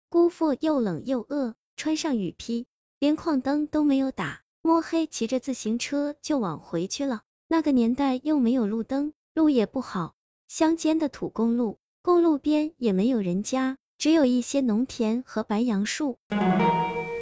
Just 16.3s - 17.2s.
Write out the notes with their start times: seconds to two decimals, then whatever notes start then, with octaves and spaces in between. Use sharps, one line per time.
16.32 G#3
16.41 F#3
16.50 E3
16.59 A#4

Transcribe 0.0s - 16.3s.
姑父又冷又饿，穿上雨披，连矿灯都没有打。摸黑骑着自行车就往回去了。那个年代又没有路灯，路也不好，乡间的土公路，公路边也没有人家，只有一些农田和白杨树。